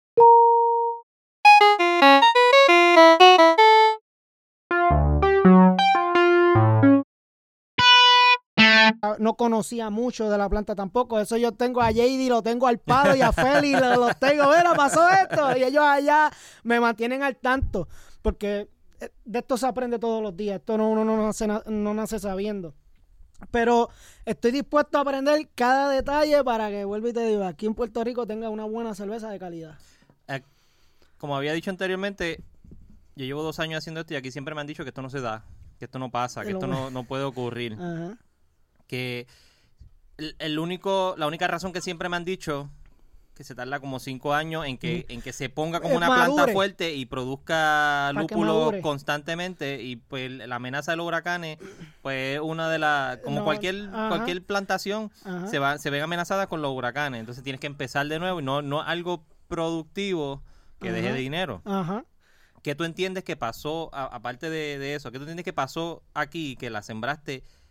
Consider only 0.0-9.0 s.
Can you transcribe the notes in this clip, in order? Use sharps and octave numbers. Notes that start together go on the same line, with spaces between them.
A#4 A#5
G#5
G#4
F4
C#4
A#5
B4
C#5
F4
E4
F#4
E4
A4
F4
D2
G4
F#3
G5
F4
F4
A2
C#4
B4
A3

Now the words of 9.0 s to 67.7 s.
no conocía mucho de la planta tampoco. Eso yo tengo a JD, lo tengo al Pado y a Feli, los tengo. Mira, pasó esto. Y ellos allá me mantienen al tanto. Porque eh, de esto se aprende todos los días. Esto no, uno no nace, no nace sabiendo. Pero estoy dispuesto a aprender cada detalle para que, vuelva y te digo, aquí en Puerto Rico tenga una buena cerveza de calidad. Eh, como había dicho anteriormente, yo llevo dos años haciendo esto y aquí siempre me han dicho que esto no se da, que esto no pasa, que esto no, no puede ocurrir. Que el, único, la única razón que siempre me han dicho que se tarda como cinco años en que, en que se ponga como una planta fuerte y produzca lúpulo constantemente y pues la amenaza de los huracanes pues una de las como cualquier cualquier plantación se va se ven amenazadas con los huracanes. Entonces tienes que empezar de nuevo y no no algo productivo que deje de dinero. Ajá. ¿Qué tú entiendes que pasó, aparte de, de, eso, qué tú entiendes que pasó aquí, que la sembraste